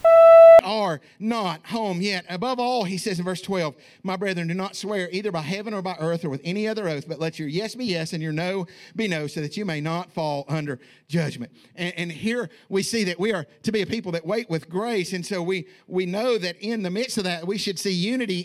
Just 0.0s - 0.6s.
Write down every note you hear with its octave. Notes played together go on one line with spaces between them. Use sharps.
E5